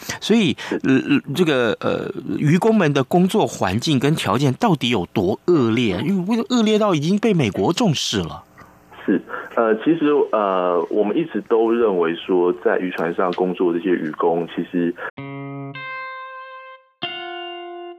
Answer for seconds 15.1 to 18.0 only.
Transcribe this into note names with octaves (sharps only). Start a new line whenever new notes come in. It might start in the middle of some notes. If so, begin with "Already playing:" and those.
C#3
C5
F4 F5 F#5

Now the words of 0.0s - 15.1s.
所以呃这个呃渔工们的工作环境跟条件到底有多恶劣？因为恶劣到已经被美国重视了。是呃，其实呃，我们一直都认为说，在渔船上工作这些渔工，其实